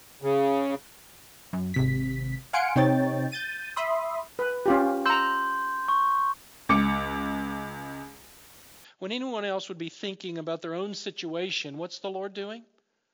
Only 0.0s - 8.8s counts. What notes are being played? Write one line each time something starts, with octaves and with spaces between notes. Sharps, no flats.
C#3
F#2
G#1 C3 B6
F5 F#5 G#5 C6 C#7 D7
C3 C4 D#4 C#5 G5 A6
G6 A6 D#7
E5 B5 C6 D#6
B4
C#4 F4 G4
A#5 C6 E6 G6
C#6
C#2 D6 C#7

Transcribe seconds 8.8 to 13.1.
When anyone else would be thinking about their own situation, what's the Lord doing?